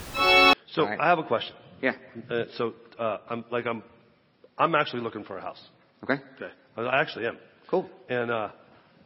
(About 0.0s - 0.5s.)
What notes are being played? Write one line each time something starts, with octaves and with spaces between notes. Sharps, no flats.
C#4 F#4 A4 C#6 E6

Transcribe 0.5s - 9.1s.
So right. I have a question. Yeah. Uh, so uh, I'm like I'm, I'm actually looking for a house. Okay. Okay. I actually am. Cool. And uh,